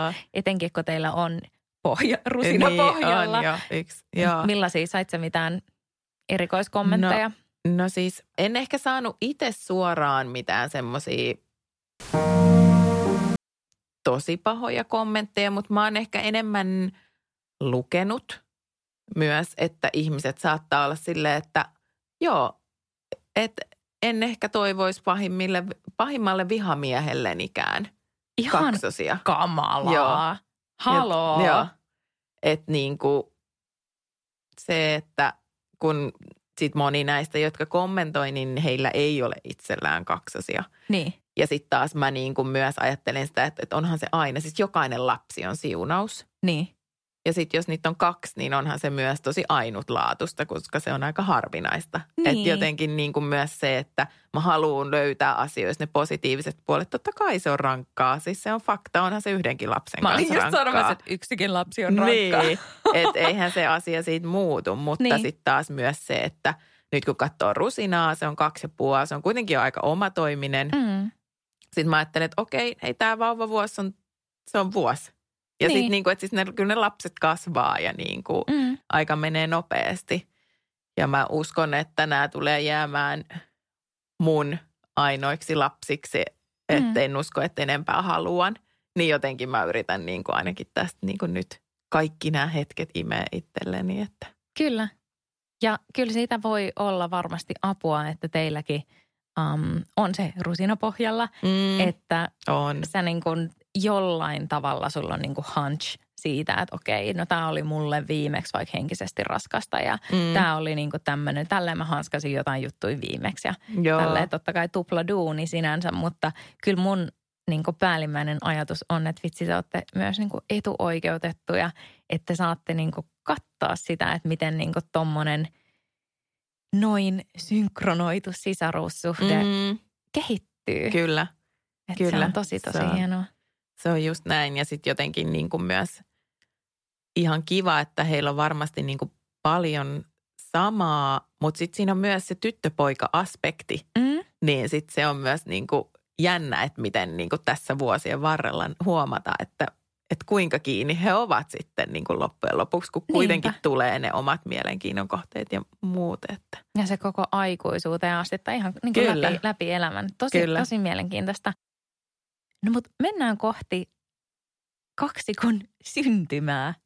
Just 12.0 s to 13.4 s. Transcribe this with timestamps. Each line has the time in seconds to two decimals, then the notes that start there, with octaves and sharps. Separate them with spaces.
12.13 G2 D#3 F3 A#3
13.05 G3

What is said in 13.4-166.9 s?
tosi pahoja kommentteja, mutta mä oon ehkä enemmän lukenut myös, että ihmiset saattaa olla silleen, että joo, että en ehkä toivoisi pahimmille, pahimmalle vihamiehellenikään Ihan kaksosia. kamalaa. Joo. Haloo. Et, joo. Että niin kuin se, että kun sit moni näistä, jotka kommentoi, niin heillä ei ole itsellään kaksosia. Niin. Ja sitten taas mä niin kuin myös ajattelen sitä, että, että onhan se aina, siis jokainen lapsi on siunaus. Niin. Ja sitten jos niitä on kaksi, niin onhan se myös tosi ainutlaatusta, koska se on aika harvinaista. Niin. Että jotenkin niin kuin myös se, että mä haluan löytää asioissa ne positiiviset puolet. Totta kai se on rankkaa, siis se on fakta, onhan se yhdenkin lapsen Mä olin kanssa just rankkaa. sanomassa, että yksikin lapsi on rankkaa. Niin, että eihän se asia siitä muutu, mutta Niin. sitten taas myös se, että nyt kun katsoo rusinaa, se on kaksi ja puoli, se on kuitenkin jo aika omatoiminen. Mm. Sitten mä ajattelen, että okei, hei tämä vauvavuosi on, se on vuosi. Ja Niin. sitten niin kuin, että siis ne, kyllä ne lapset kasvaa ja niin kuin Mm. aika menee nopeasti. Ja mä uskon, että nämä tulee jäämään mun ainoiksi lapsiksi, että Mm. en usko, että enempää haluan. Niin jotenkin mä yritän niin kuin ainakin tästä niin kuin nyt kaikki nämä hetket imee itselleni. Että. Kyllä. Ja kyllä siitä voi olla varmasti apua, että teilläkin um, on se rusina pohjalla, Mm, että on. sä niin kuin jollain tavalla sulla on niin kuin hunch siitä, että okei, no tämä oli mulle viimeksi vaikka henkisesti raskasta ja Mm, tämä oli niin kuin tämmöinen, tälleen mä hanskasin jotain juttuja viimeksi ja joo. tälleen totta kai tupla duuni sinänsä, mutta kyllä mun niin kuin päällimmäinen ajatus on, että vitsi te olette myös niin kuin etuoikeutettuja, että saatte niin kuin katsoa sitä, että miten niin kuin tommonen noin synkronoitu sisaruussuhde mm. Kehittyy. kyllä, että Se kyllä. on tosi tosi Se on. hienoa. Se on just näin. Ja sitten jotenkin niin kuin myös ihan kiva, että heillä on varmasti niin kuin paljon samaa, mutta sitten siinä on myös se tyttöpoika-aspekti. Mm? Niin sitten se on myös niin kuin jännä, että miten niin kuin tässä vuosien varrella huomata, että, että kuinka kiinni he ovat sitten niin kuin loppujen lopuksi, kun kuitenkin Niinpä. tulee ne omat mielenkiinnon kohteet ja muut. Että. Ja se koko aikuisuuteen asti tai ihan niin kuin Kyllä. läpi, läpi elämän. Tosi, Kyllä. tosi mielenkiintoista. No mutta mennään kohti kaksikon syntymää.